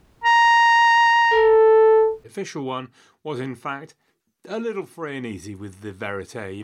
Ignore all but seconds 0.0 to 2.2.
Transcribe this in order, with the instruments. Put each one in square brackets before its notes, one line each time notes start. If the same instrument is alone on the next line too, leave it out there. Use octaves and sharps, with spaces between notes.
[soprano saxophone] A#5
[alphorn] A4